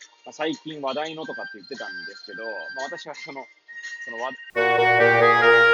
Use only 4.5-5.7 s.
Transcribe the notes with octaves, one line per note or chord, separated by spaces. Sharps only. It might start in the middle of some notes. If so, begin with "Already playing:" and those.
A#2 F#4
A#2 F#4
A#2 G4
A#2 G#4
A#2 A#4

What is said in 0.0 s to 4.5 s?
まあ、最近話題のとかって言ってたんですけど、まあ私はその、その話